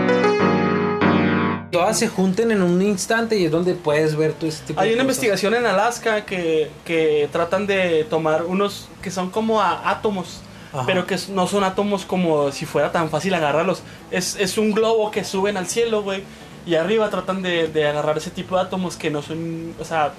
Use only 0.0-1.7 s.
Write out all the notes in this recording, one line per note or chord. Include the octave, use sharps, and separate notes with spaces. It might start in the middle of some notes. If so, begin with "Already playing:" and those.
Already playing: A#2 F#3 B3 D4
B4
G#4
G2 D#3 F#3 A#3
G2 D#3 F#3 A#3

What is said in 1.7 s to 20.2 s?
todas se junten en un instante y es donde puedes ver todo ese tipo Hay de una cosas. investigación en Alaska que, que tratan de tomar unos que son como a- átomos, Ajá. pero que no son átomos como si fuera tan fácil agarrarlos. Es, es un globo que suben al cielo, güey. Y arriba tratan de, de agarrar ese tipo de átomos que no son, o sea,